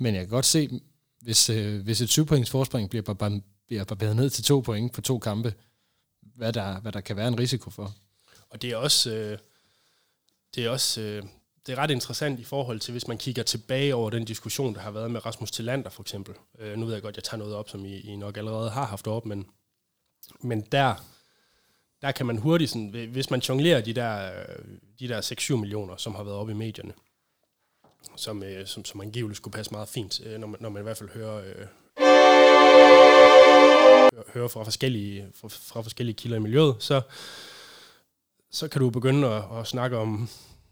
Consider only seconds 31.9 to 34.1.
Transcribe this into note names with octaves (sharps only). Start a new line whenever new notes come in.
D4 F#4 A4 C5 D5
C4 D#4 G#4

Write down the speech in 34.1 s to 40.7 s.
hører fra, forskellige, fra, fra forskellige kilder i miljøet, så, så kan du begynde at, at snakke om,